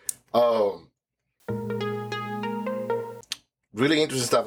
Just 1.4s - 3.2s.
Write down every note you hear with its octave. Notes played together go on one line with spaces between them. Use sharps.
A#2 G#3 A#4
A#4
G#4
G#4
A#4
C5
A#4